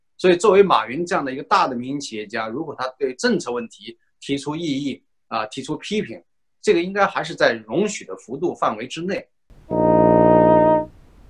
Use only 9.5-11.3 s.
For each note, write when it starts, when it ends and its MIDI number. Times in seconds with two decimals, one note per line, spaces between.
9.71 10.81 34
9.71 10.80 63